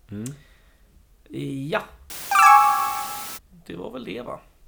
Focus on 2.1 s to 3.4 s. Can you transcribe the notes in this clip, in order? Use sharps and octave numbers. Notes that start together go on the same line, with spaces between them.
G5 G#5 C#6 D6 E6